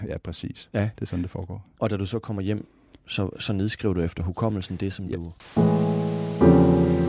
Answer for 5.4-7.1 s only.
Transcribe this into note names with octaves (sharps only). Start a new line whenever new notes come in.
A2 E3 G#3
E2 C#3 F3 A3 C4 G4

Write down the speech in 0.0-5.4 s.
Ja, præcis. Ja. Det er sådan, det foregår. Og da du så kommer hjem, så, så nedskriver du efter hukommelsen det, som ja, du...